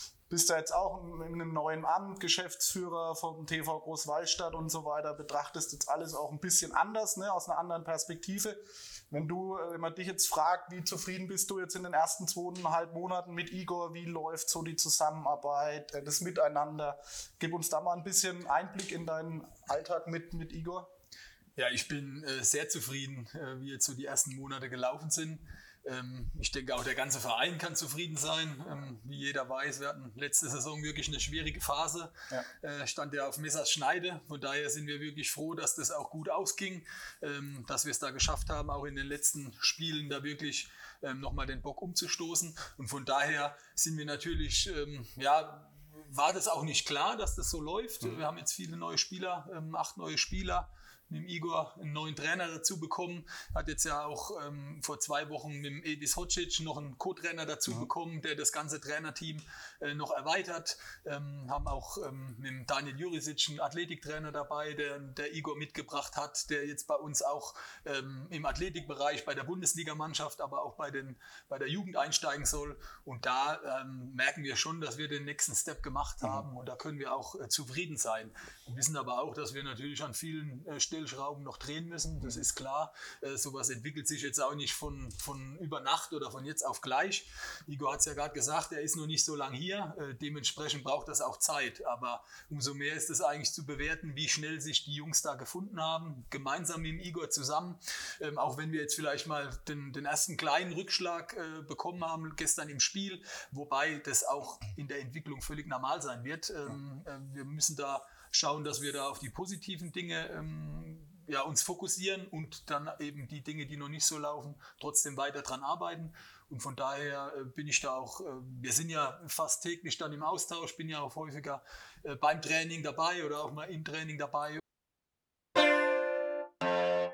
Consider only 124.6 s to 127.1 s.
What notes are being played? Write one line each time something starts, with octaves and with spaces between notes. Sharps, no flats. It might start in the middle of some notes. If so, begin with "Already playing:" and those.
D4 F4 C5
F2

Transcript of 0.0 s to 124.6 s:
bist du jetzt auch in einem neuen Amt, Geschäftsführer vom TV Großwallstadt und so weiter, betrachtest jetzt alles auch ein bisschen anders, ne, aus einer anderen Perspektive. Wenn du, äh, wenn man dich jetzt fragt, wie zufrieden bist du jetzt in den ersten zweieinhalb Monaten mit Igor, wie läuft so die Zusammenarbeit, äh, das Miteinander? Gib uns da mal ein bisschen Einblick in deinen Alltag mit, mit Igor. Ja, ich bin äh, sehr zufrieden, äh, wie jetzt so die ersten Monate gelaufen sind. Ähm, ich denke, auch der ganze Verein kann zufrieden sein. Ähm, wie jeder weiß, wir hatten letzte Saison wirklich eine schwierige Phase. Ja. Äh, stand ja auf Messers Schneide. Von daher sind wir wirklich froh, dass das auch gut ausging, ähm, dass wir es da geschafft haben, auch in den letzten Spielen da wirklich nochmal den Bock umzustoßen. Und von daher sind wir natürlich, ja, war das auch nicht klar, dass das so läuft. Mhm. Wir haben jetzt viele neue Spieler, acht neue Spieler mit dem Igor einen neuen Trainer dazu bekommen. Hat jetzt ja auch ähm, vor zwei Wochen mit dem Edis Hocic noch einen Co-Trainer dazu ja. bekommen, der das ganze Trainerteam äh, noch erweitert. Ähm, haben auch ähm, mit dem Daniel Jurisic einen Athletiktrainer dabei, der, der Igor mitgebracht hat, der jetzt bei uns auch ähm, im Athletikbereich bei der Bundesligamannschaft, aber auch bei, den, bei der Jugend einsteigen soll. Und da ähm, merken wir schon, dass wir den nächsten Step gemacht mhm. haben mhm. und da können wir auch äh, zufrieden sein. Wir wissen aber auch, dass wir natürlich an vielen äh, Stellschrauben noch drehen müssen, das ist klar. Äh, sowas entwickelt sich jetzt auch nicht von, von über Nacht oder von jetzt auf gleich. Igor hat es ja gerade gesagt, er ist noch nicht so lange hier, äh, dementsprechend braucht das auch Zeit. Aber umso mehr ist es eigentlich zu bewerten, wie schnell sich die Jungs da gefunden haben, gemeinsam mit dem Igor zusammen. Ähm, auch wenn wir jetzt vielleicht mal den, den ersten kleinen Rückschlag äh, bekommen haben gestern im Spiel, wobei das auch in der Entwicklung völlig normal sein wird. Ähm, äh, wir müssen da schauen, dass wir da auf die positiven Dinge ähm, ja, uns fokussieren und dann eben die Dinge, die noch nicht so laufen, trotzdem weiter dran arbeiten. Und von daher äh, bin ich da auch, äh, wir sind ja fast täglich dann im Austausch, bin ja auch häufiger äh, beim Training dabei oder auch mal im Training dabei.